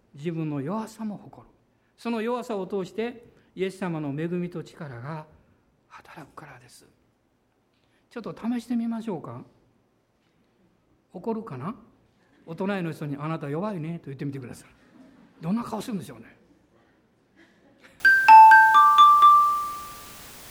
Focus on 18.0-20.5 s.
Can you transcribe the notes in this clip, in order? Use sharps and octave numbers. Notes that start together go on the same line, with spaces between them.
G6
A5
G6
D6
D6
D6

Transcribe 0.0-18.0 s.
自分の弱さも誇る。その弱さを通してイエス様の恵みと力が働くからです。ちょっと試してみましょうか。怒るかな？お隣の人に「あなた弱いね」と言ってみてください。どんな顔するんでしょうね。